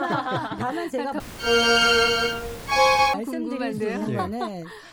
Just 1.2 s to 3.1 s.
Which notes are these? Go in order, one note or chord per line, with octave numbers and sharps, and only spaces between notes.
A#3 F6 G6 C#7
C5 G#5 C#6